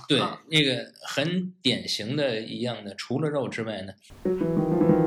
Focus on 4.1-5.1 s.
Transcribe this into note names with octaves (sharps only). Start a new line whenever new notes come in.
F#3
E3
D#3
F3
E3
D#3